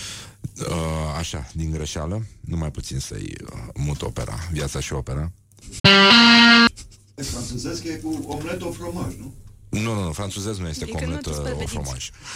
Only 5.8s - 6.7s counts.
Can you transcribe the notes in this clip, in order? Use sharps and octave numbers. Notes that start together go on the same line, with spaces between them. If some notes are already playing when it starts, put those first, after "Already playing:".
G3
A#3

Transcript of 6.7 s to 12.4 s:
E franțuzesc e cu omlet au fromaj, nu? Nu, nu, nu, franțuzez nu este Adică cu nu omlet te uh, o spălbetiți. fromaj.